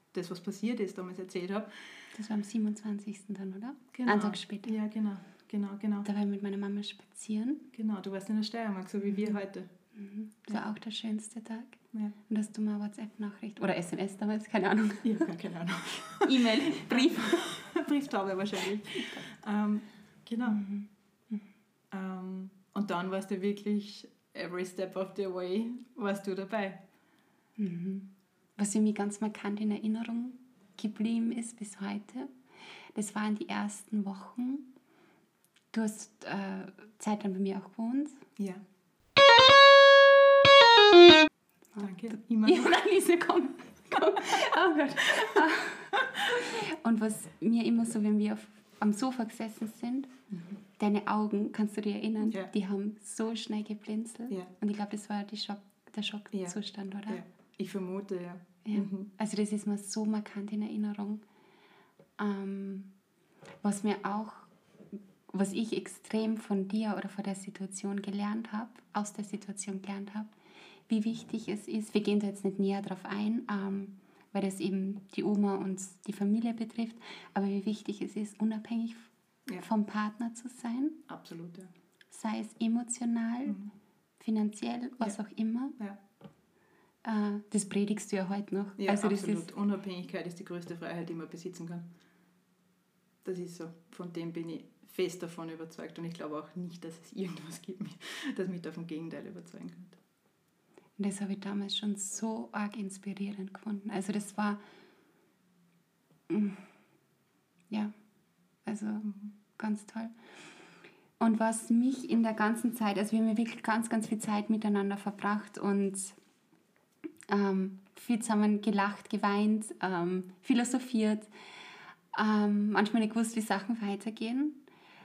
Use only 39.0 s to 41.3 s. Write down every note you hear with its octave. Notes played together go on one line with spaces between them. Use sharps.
C#5
A#4
C5
C#5
C#5
A#4
G#4
F4
D#4